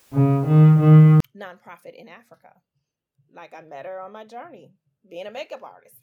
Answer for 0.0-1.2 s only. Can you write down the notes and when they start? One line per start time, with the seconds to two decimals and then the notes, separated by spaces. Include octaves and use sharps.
0.14 C#3
0.47 D#3
0.80 D#3